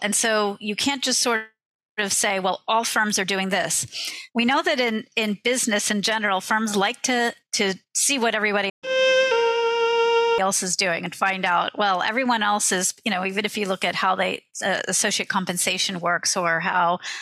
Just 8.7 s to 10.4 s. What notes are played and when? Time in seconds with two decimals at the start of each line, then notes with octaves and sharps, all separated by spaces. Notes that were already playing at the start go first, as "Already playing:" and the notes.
8.87 C5
9.31 A#4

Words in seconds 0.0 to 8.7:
And so you can't just sort of say, well, all firms are doing this. We know that in, in business in general, firms like to to see what everybody